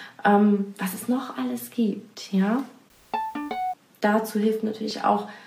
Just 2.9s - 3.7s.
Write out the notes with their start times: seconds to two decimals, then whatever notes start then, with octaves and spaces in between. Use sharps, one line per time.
3.14 A5
3.35 D4
3.51 F#5